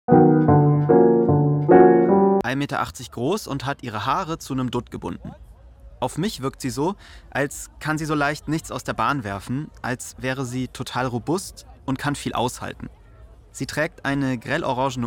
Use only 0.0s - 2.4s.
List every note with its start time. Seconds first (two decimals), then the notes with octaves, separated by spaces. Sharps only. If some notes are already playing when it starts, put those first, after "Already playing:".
0.08 D#3 F#3 B3
0.48 D3
0.89 F3 A#3 C#4 F#4
1.28 D3
1.68 F3 A#3 C#4 F#4
2.09 G3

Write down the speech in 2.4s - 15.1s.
1,80 Meter groß und hat ihre Haare zu einem Dutt gebunden. Auf mich wirkt sie so, als kann sie so leicht nichts aus der Bahn werfen, als wäre sie total robust und kann viel aushalten. Sie trägt eine grellorangene